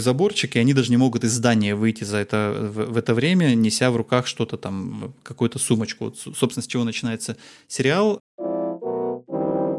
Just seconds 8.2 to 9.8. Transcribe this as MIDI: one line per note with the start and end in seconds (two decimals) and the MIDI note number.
8.39 8.71 53
8.39 8.71 56
8.39 8.71 60
8.39 8.71 64
8.39 8.71 65
8.39 8.71 74
8.83 9.12 47
8.83 9.12 54
8.83 9.12 57
8.83 9.12 59
8.83 9.12 66
8.83 9.12 70
9.30 9.74 51
9.30 9.74 53
9.30 9.74 55
9.30 9.74 60
9.30 9.74 61
9.30 9.74 64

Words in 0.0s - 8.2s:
заборчик, и они даже не могут из здания выйти за это, в, в это время, неся в руках что-то там, какую-то сумочку. Вот, собственно, с чего начинается сериал.